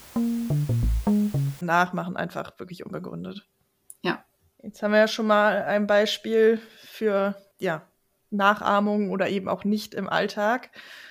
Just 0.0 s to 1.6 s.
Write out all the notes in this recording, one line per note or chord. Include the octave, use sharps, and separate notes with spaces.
A#3
D3
A#2
A1
G#3
C#3